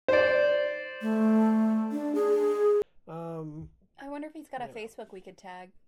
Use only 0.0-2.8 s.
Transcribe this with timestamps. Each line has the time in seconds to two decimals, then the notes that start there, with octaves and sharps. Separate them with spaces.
0.08 C5 D5
1.02 A3
1.92 D4
2.15 G#4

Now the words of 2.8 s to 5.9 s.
um, I wonder if he's got a Yeah. Facebook we could tag.